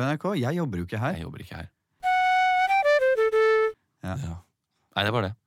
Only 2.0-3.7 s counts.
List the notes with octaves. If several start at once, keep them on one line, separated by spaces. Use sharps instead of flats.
F#5
G5
D5
C5
A4
A4